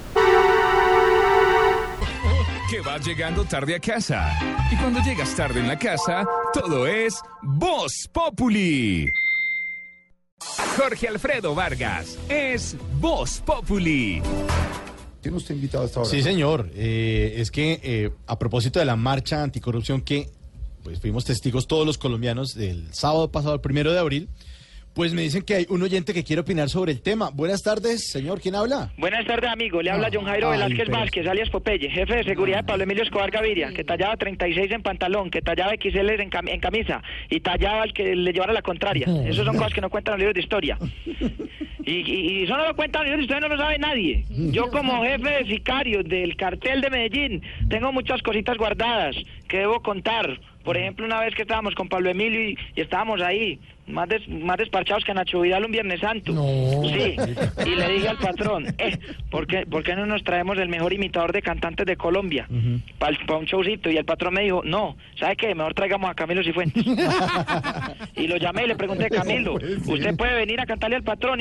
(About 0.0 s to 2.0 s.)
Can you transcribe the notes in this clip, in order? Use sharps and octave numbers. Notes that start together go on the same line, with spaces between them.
F#4 G4 A4 F#5 A#5 B5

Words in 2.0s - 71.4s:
Que vas llegando tarde a casa. Y cuando llegas tarde en la casa, todo es Voz Populi. Jorge Alfredo Vargas es Voz Populi. ¿Tiene usted invitado a esta hora? Sí, señor. Eh, es que eh, a propósito de la marcha anticorrupción que pues fuimos testigos todos los colombianos del sábado pasado, el primero de abril, pues me dicen que hay un oyente que quiere opinar sobre el tema. Buenas tardes, señor. ¿Quién habla? Buenas tardes, amigo. Le habla John Jairo Ay, Velázquez pero- Vázquez, alias Popeye, jefe de seguridad de Pablo Emilio Escobar Gaviria, que tallaba 36 en pantalón, que tallaba XL en, cam- en camisa y tallaba al que le llevara la contraria. Esas son cosas que no cuentan los libros de historia. Y, y- y eso no lo cuentan los libros de historia, no lo sabe nadie. Yo como jefe de sicarios del cartel de Medellín tengo muchas cositas guardadas que debo contar. Por ejemplo, una vez que estábamos con Pablo Emilio y, y estábamos ahí, más, des- más desparchados que Nacho Vidal un Viernes Santo. Sí, y le dije al patrón, eh, ¿por qué, por qué no nos traemos el mejor imitador de cantantes de Colombia para un showcito? Y el patrón me dijo, no, ¿sabe qué? Mejor traigamos a Camilo Cifuentes. y lo llamé y le pregunté, Camilo, ¿usted puede venir a cantarle al patrón?